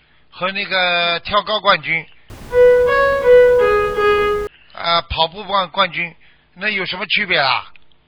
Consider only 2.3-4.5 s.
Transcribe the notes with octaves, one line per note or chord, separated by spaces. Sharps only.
B4
C#5
B4
G#4
G#4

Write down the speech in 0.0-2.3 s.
和那个跳高冠军